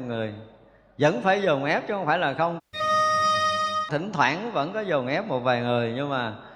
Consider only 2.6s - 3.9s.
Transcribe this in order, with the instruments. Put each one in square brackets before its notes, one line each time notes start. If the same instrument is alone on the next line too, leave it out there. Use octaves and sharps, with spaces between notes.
[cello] D#5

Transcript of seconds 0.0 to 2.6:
người. Vẫn phải dồn ép chứ không phải là không.